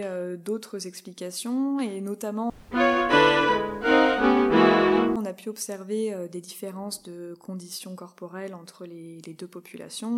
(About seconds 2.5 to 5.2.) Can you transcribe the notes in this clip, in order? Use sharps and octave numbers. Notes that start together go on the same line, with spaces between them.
B3 F4 C#5
D3 D4 E4 B4 B5
G#3
C4 D#4 A#4 F5 F#5
A3 B3 C#4 G4
E3 G#3 A#3 E4 F#4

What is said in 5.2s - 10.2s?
on a pu observer euh, des différences de conditions corporelles entre les, deux populations,